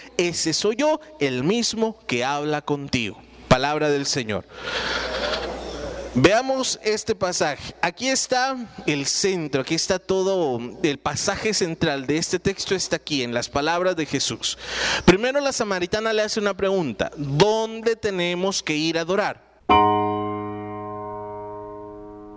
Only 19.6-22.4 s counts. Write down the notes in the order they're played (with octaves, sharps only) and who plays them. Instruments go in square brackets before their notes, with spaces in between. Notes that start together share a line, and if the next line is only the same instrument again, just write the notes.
[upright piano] G#2 F#5 A#5 C6 D7 F#7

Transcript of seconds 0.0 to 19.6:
ese soy yo, el mismo que habla contigo. Palabra del Señor. Veamos este pasaje. Aquí está el centro, aquí está todo el pasaje central de este texto está aquí en las palabras de Jesús. Primero la samaritana le hace una pregunta, ¿dónde tenemos que ir a adorar?